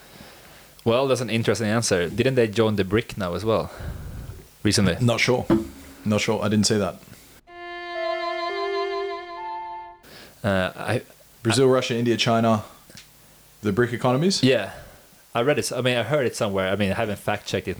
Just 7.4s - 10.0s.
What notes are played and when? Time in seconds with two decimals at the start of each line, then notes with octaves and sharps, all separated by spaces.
7.52 F4
7.94 E5
8.50 G4
9.37 A5